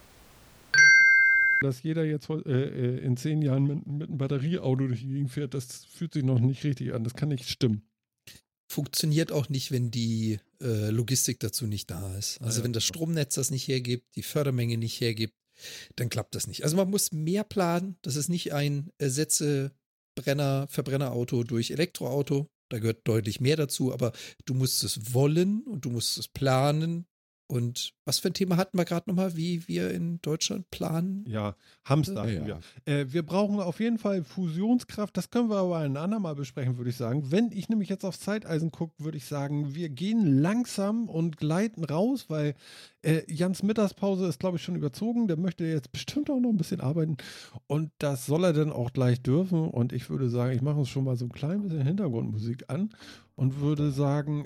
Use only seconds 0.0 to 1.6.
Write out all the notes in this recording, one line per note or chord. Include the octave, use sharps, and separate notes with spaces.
G6 C7